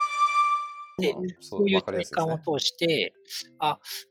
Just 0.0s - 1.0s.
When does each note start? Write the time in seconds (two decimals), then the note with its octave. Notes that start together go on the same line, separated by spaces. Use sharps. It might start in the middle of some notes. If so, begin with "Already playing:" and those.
Already playing: D6
0.44 D6